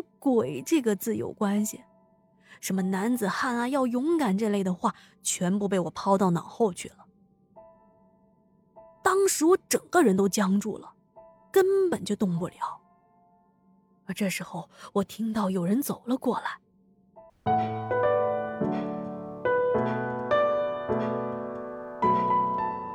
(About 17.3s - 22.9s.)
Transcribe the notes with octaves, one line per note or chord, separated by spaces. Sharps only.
A2 A3 F#5
B4
D5
D3 F#3 A3
B4
B2 A3
D5
B2 A3
B2 F#3 A3 B5
B5
A5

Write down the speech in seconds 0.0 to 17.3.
“鬼”这个字有关系，什么男子汉啊，要勇敢这类的话，全部被我抛到脑后去了。当时我整个人都僵住了，根本就动不了。而这时候，我听到有人走了过来，